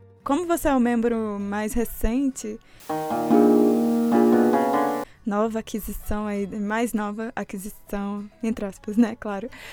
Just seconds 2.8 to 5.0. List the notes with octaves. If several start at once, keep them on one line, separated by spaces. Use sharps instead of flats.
D#3
A#2
A#2 A#3 D4 F4 G#4
A#2 A#3 D4 F4 G#4
B2
C#3
D3